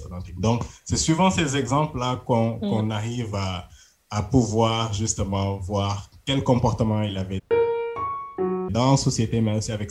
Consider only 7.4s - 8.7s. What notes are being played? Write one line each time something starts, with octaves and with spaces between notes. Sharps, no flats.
A#4
C#6
F#3